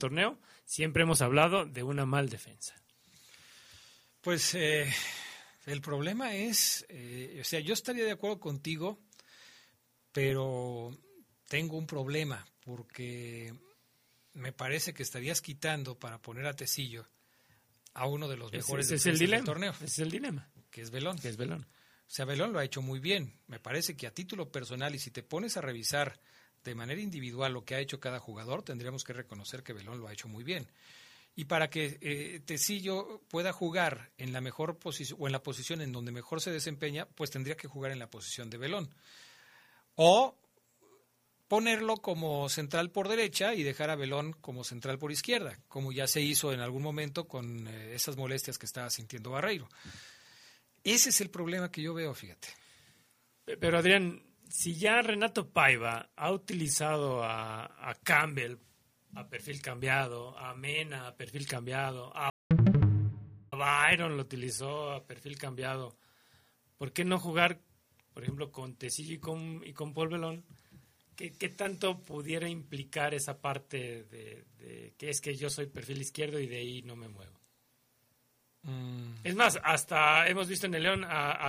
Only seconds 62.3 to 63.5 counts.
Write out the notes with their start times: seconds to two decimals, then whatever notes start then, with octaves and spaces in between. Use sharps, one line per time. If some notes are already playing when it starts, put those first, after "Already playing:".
62.51 E3
62.59 A#2
62.66 G3
62.74 D3
62.82 G#2